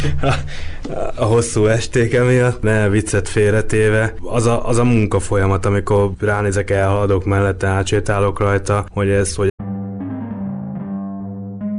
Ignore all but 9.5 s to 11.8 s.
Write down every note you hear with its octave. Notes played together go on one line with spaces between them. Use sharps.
G#2 G3
G#2 C#4
C4
A#3
G3
F2 C#3
F3
G2 G3
G#2
G#3